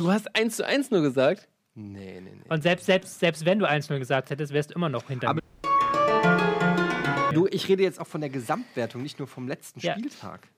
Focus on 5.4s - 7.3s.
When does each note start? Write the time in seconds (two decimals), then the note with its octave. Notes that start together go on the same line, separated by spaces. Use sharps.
5.64 C#5
5.81 B2
5.94 D5
6.08 A3
6.23 F3
6.38 G#4
6.60 F3
6.77 F4
6.90 B3
7.04 C#3
7.17 C#5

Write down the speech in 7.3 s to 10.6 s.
mir. du, ich rede jetzt auch von der Gesamtwertung, nicht nur vom letzten Ja. Spieltag.